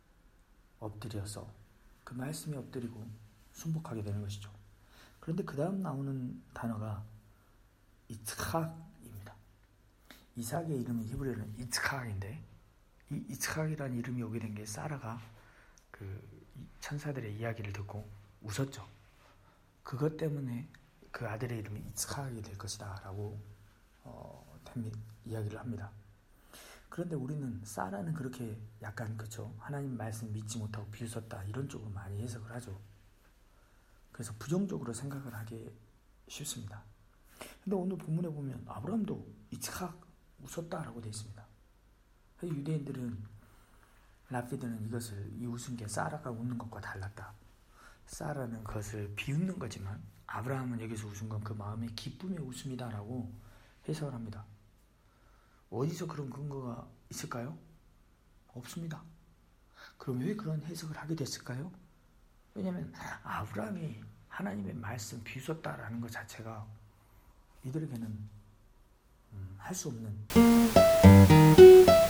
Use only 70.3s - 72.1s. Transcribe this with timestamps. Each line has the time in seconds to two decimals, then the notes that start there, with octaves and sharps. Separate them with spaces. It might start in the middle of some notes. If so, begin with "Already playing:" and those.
70.36 A#3
70.76 E5
71.03 G2
71.30 D#3
71.58 F#4
71.88 E5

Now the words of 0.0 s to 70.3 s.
엎드려서 그 말씀에 엎드리고 순복하게 되는 것이죠. 그런데 그 다음 나오는 단어가 이츠학입니다. 이삭의 이름이 히브리어는 이츠학인데 이 이츠학이라는 이름이 오게 된게 사라가 그 천사들의 이야기를 듣고 웃었죠. 그것 때문에 그 아들의 이름이 이츠카이 될 것이다 라고 어, 이야기를 합니다. 그런데 우리는 사라는 그렇게 약간 그죠 하나님 말씀 믿지 못하고 비웃었다 이런 쪽으로 많이 해석을 하죠. 그래서 부정적으로 생각을 하기 쉽습니다. 근데 오늘 본문에 보면 아브라함도 이츠카 웃었다라고 되어 있습니다. 유대인들은 라피드는 이것을 이 웃은 게 사라가 웃는 것과 달랐다. 사라는 그것을 비웃는 거지만 아브라함은 여기서 웃은 건그 마음의 기쁨의 웃음이다라고 해석을 합니다. 어디서 그런 근거가 있을까요? 없습니다. 그럼 왜 그런 해석을 하게 됐을까요? 왜냐하면 아브라함이 하나님의 말씀 비웃었다라는 것 자체가 이들에게는 음, 할수 없는